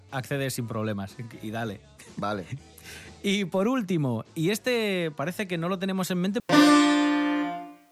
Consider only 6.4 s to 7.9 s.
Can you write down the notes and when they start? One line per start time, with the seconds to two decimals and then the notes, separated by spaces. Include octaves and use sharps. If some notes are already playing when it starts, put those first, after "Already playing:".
6.49 F3 D4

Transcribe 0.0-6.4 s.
accedes sin problemas. Y dale. Vale. Y por último, y este parece que no lo tenemos en mente,